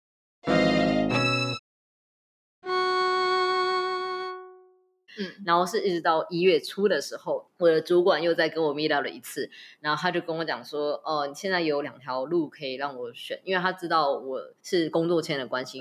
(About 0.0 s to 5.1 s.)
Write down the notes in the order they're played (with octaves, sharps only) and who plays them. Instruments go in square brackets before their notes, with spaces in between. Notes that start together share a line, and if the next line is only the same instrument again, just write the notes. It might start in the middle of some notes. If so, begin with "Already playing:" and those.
[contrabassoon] G#1 [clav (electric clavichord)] E3 F3 [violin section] D#5 F5
[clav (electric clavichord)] B2 C#4 [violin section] E6
[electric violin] F#4 C#6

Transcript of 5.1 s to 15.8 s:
嗯，然后是一直到一月初的时候，我的主管又再跟我 meet 到了一次，然后他就跟我讲说，哦、呃，你现在有两条路可以让我选，因为他知道我是工作签的关系。